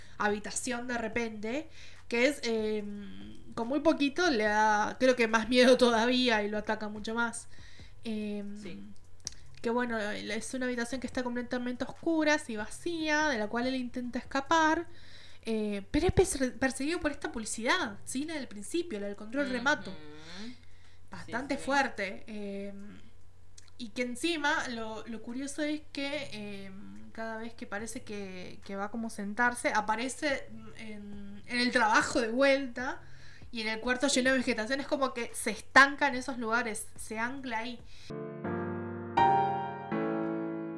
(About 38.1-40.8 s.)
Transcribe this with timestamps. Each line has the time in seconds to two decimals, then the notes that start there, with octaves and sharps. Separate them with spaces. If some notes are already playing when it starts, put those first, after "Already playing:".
Already playing: D3 F3 A3
38.44 G2 F3 A#3
39.17 C#3 G3 C#4 F4 G5 A#5
39.91 E3 A3 C#4